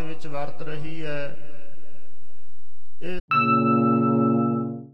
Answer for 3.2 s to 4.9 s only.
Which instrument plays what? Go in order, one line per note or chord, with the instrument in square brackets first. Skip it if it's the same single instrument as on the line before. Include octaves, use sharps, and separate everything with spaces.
[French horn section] A#2 C#3 [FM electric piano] E6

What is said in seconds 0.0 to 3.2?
ਵਿੱਚ ਵਰਤ ਰਹੀ ਹੈ, ਇਹ